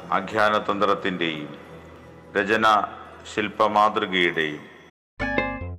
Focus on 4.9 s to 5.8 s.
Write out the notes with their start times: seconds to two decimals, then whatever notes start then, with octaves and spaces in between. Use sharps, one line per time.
5.20 G1 A#3 C4 D5 F#5 G#5
5.38 C5
5.61 F2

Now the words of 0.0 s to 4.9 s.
ആഖ്യാനതന്ത്രത്തിന്റെയും രചന ശില്പമാതൃകയുടെയും